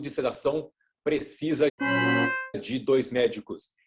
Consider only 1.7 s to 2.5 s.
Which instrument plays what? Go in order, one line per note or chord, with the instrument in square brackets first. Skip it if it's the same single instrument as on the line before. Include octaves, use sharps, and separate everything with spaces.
[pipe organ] A#2 F#3 B5 [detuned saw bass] C#4 [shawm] C5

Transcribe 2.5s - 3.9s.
de dois médicos.